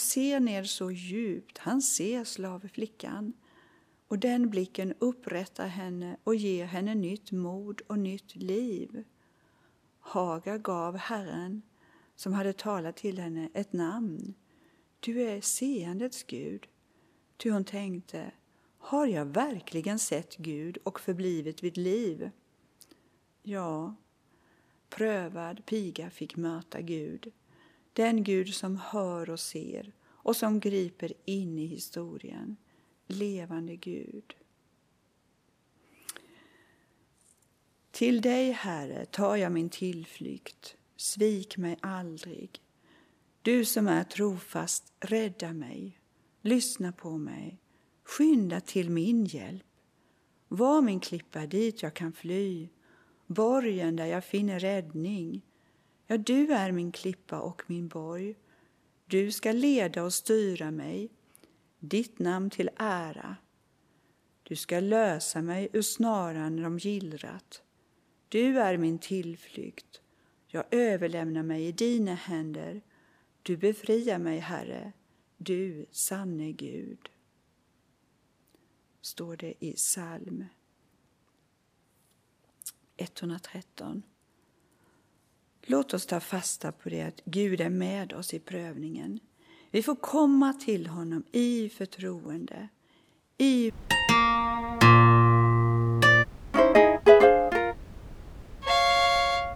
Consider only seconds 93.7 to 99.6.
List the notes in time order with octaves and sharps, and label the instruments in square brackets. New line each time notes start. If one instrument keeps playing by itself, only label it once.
[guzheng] A#5
A#3
A#2
D5
[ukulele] C#4 D#4 E4 C5
D#4 E4 G#4 D#5
G#4 B4 E5
D4 G#4 C5 F5
F4 A#4
[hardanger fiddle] C#5 F5